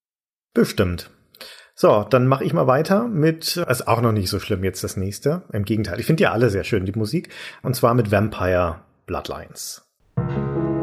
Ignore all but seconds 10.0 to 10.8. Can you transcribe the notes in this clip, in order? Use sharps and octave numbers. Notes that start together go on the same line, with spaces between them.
C#2
G#3
E3